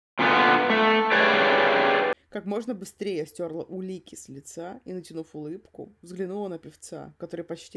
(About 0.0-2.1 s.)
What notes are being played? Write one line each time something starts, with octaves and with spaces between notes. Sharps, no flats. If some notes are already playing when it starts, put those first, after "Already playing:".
A#2 D3 B3
A3
G4 G#4 B4 C#5 D5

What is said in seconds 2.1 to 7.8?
Как можно быстрее стерла улики с лица и, натянув улыбку, взглянула на певца, который почти